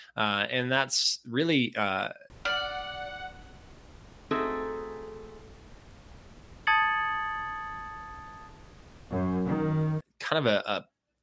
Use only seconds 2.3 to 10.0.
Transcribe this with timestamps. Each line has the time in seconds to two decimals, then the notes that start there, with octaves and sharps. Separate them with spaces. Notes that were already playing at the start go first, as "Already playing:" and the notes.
2.45 D5 F#5 F6
4.31 A3 C4 D#4 F#4 G#4 A4
6.67 A5 D#6 G#6 A6 C#7 F#7
9.11 F#2
9.47 D#3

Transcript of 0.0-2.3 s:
uh, and that's really uh,